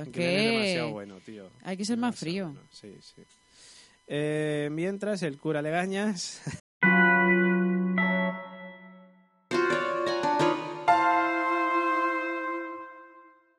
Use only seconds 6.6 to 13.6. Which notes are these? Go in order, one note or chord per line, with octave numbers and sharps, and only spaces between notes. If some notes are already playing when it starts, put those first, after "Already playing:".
F#3 C#4 F4 B4
C#5 E5 A5 A#5
F4 F#4 C5
C#5 D5
F#5 G#5 A#5
D4
D#4 F4 B4 C#5
E4 C5 F5 A5 C6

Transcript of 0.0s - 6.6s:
Es Glenn es que demasiado bueno, tío. hay que ser más frío. bueno, Sí, sí. Eh, mientras el cura Legañas,